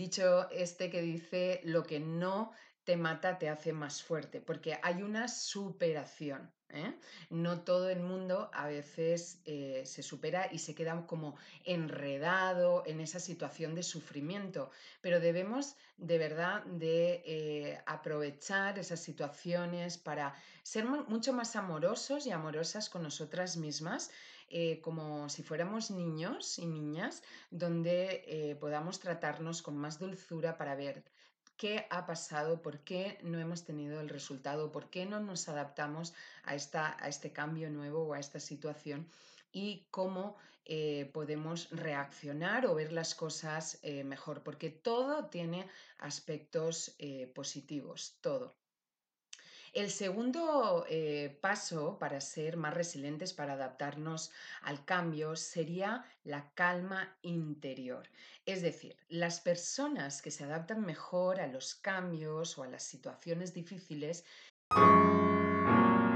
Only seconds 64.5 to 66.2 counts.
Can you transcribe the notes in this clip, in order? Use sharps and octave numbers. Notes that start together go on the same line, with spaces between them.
D#6
F#2 F3 G#3 C#6
C2 A#2 F#3 A#3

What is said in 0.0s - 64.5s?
dicho este que dice, lo que no te mata te hace más fuerte, porque hay una superación. ¿eh? No todo el mundo a veces eh, se supera y se queda como enredado en esa situación de sufrimiento, pero debemos de verdad de eh, aprovechar esas situaciones para ser mucho más amorosos y amorosas con nosotras mismas, como si fuéramos niños y niñas, donde podamos tratarnos con más dulzura para ver qué ha pasado, por qué no hemos tenido el resultado, por qué no nos adaptamos a, esta, a este cambio nuevo o a esta situación y cómo eh, podemos reaccionar o ver las cosas eh, mejor, porque todo tiene aspectos eh, positivos, todo. El segundo eh, paso para ser más resilientes, para adaptarnos al cambio, sería la calma interior. Es decir, las personas que se adaptan mejor a los cambios o a las situaciones difíciles